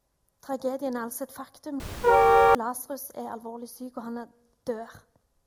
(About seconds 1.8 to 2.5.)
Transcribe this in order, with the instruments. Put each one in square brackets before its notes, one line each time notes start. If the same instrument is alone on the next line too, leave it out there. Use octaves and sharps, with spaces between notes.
[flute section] G4 C#5 G5 C#6 [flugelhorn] A#4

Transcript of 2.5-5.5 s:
Lasarus er alvorlig syk, og han dør.